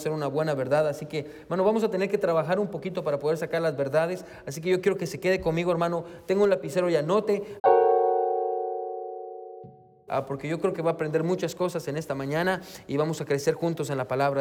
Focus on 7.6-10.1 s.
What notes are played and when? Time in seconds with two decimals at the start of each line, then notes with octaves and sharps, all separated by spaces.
7.64 F#4 A4 A#4 C#5 F#5 G5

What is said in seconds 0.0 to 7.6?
a ser una buena verdad, así que, hermano, vamos a tener que trabajar un poquito para poder sacar las verdades, así que yo quiero que se quede conmigo, hermano, tengo un lapicero y anote,